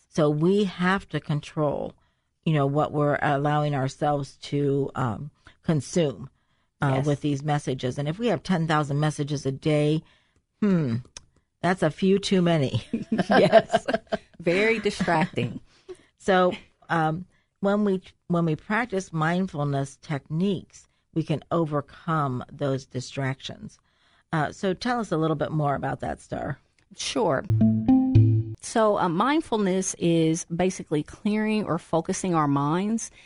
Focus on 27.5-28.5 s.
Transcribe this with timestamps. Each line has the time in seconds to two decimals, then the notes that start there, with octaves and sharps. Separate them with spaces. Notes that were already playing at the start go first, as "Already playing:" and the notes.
Already playing: A2
27.61 A3
27.88 C4
28.15 A2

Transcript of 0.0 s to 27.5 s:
So we have to control, you know, what we're allowing ourselves to um, consume uh, yes. with these messages. And if we have 10,000 messages a day, hmm, that's a few too many. yes. Very distracting. So, um, when we when we practice mindfulness techniques, we can overcome those distractions. Uh, so, tell us a little bit more about that, Star. Sure.